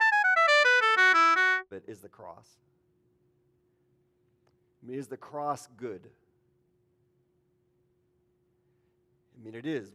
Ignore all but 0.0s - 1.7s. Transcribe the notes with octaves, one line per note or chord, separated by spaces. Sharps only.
A5
G#5
F#5
E5
D5
B4
A4
F#4
E4
F#4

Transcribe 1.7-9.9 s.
it is the cross. I mean, is the cross good? I mean, it is.